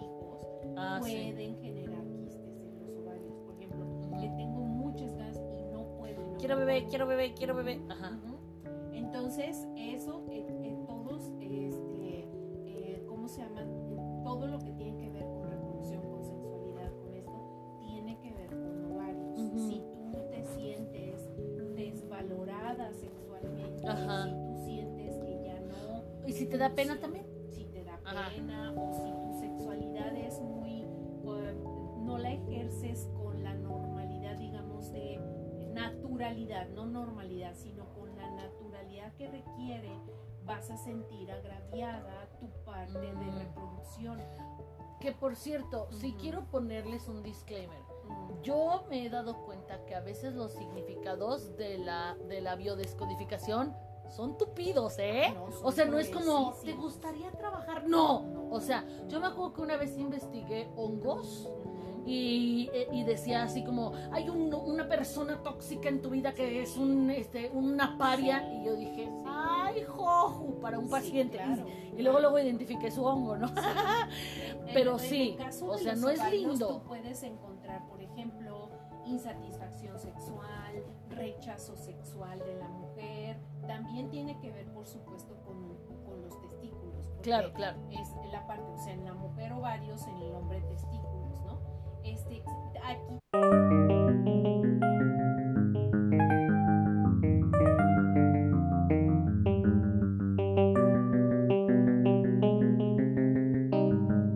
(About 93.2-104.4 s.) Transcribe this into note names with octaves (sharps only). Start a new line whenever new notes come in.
G3 D#5
D5
G2 D#5
D#3
G3
B2
G#3
G#3
B2
G#3 F5
C3
C3
C3
G#2
G#3
G#2
D#3
G#5
D#3 G5
G#2
G#2
G#2
F2
D#3
F2
D5
D#3
D#5
G2 F5
G2
D3
D3
F2
F2
D#3
F2
G#2
G3
G#2
G#2
G2
G2
G3
G3
B2 D5
B2
B2
B2
G3
B2
B2
G3
B2
G#3
B2
G#3
C3
C3
C3
C3
G3 D#4
G#2
G#2